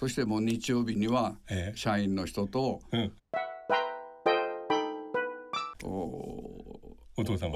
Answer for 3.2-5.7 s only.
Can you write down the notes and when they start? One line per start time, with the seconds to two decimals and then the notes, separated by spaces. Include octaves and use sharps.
3.34 E5 F#5
3.70 B4 E5 G5 A#5 C6
4.26 F4 A4 C5 D#5 G5
4.70 D#4 A4 G5 B5
5.14 B4
5.53 D6 E6